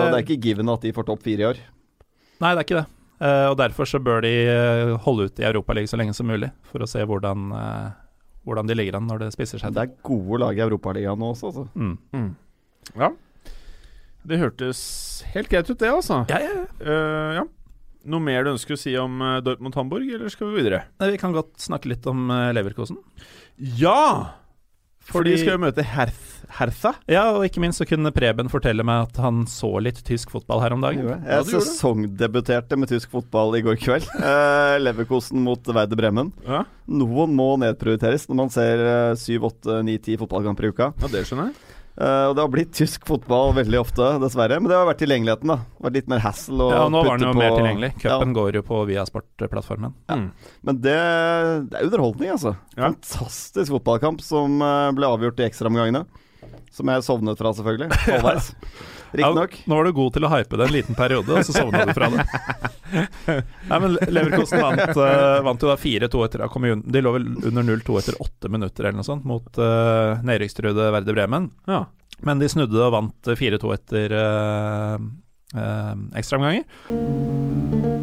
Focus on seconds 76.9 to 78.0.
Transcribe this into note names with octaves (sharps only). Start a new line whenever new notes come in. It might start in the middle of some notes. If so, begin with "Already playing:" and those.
Already playing: D2 A#3
C#3
C#3
D2
D3 A3
A#3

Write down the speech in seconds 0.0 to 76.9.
det- er ikke given at de får topp fire i år. Nei, det er ikke det. Eh, og derfor så bør de eh, holde ut i Europaligaen så lenge som mulig, for å se hvordan, eh, hvordan de ligger an når det spisser seg. Det er gode lag i Europaligaen nå også, altså. Mm. Ja. Det hørtes helt greit ut, det, altså. Ja, ja, ja. Uh, ja. Noe mer du ønsker å si om uh, Dortmund-Hamburg, eller skal vi videre? Nei, Vi kan godt snakke litt om Leverkosen. Ja! For de skal jo møte Herth Hertha. Ja, og ikke minst så kunne Preben fortelle meg at han så litt tysk fotball her om dagen. Jeg Ja, du sesongdebuterte med tysk fotball i går kveld. Eh, Leverkosen mot Werder Bremen. Ja, Noen må nedprioriteres når man ser eh, syv, åtte, ni, ti fotballkamper i uka. ja det skjønner jeg. Eh, og det har blitt tysk fotball veldig ofte, dessverre. Men det har vært tilgjengeligheten, da. Det har vært litt mer hassle å Ja, nå var den jo på mer tilgjengelig. Cupen Ja, går jo på Viasport-plattformen. Mm. men det, det er underholdning, altså. Ja. Fantastisk fotballkamp som eh, ble avgjort i ekstraomgangene. Som jeg sovnet fra, selvfølgelig. Halvveis. Riktignok. Ja, nå var du god til å hype det en liten periode, og så sovna du fra det. Nei, men Leverkosten vant, uh, vant jo da 4-2 etter å ha kommet De lå vel under 0-2 etter åtte minutter eller noe sånt mot uh, nedrykkstruede Werder Bremen. Ja. Men de snudde og vant eh, 4-2 etter uh, ekstraomganger.